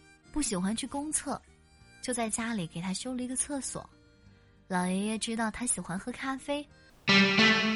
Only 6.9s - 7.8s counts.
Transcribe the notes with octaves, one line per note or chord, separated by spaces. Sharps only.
G3
A3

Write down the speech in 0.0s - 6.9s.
不喜欢去公厕，就在家里给他修了一个厕所。老爷爷知道他喜欢喝咖啡，